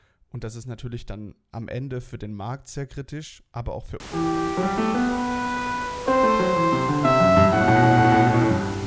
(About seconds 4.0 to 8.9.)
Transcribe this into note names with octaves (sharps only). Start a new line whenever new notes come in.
E3 G4
F#3
G3
A3
B3
B4
C4 C5
A3
F#3
E3
C3
D3
C3 E5
F#2
G2
A2 F#5
B2
A2
B2
A2
B2
A2
B2
A2
B2
A2
B2
A2
G2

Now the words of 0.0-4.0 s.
Und das ist natürlich dann am Ende für den Markt sehr kritisch, aber auch für